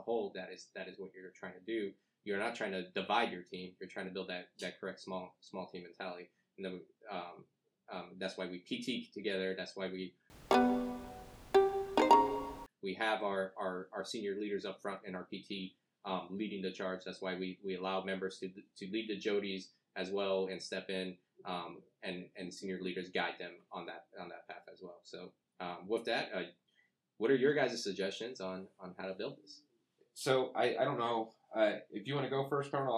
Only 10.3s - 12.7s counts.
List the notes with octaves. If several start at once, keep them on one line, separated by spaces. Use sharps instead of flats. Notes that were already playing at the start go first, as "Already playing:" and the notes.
G3 A#3 B3
G4
D#4 A#4 C5
C#3 A#5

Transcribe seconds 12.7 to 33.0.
we have our, our, our senior leaders up front in our PT um, leading the charge. That's why we, we allow members to, to lead the Jodies as well and step in um, and and senior leaders guide them on that on that path as well. So um, with that, uh, what are your guys' suggestions on on how to build this? So I, I don't know uh, if you want to go first, Colonel.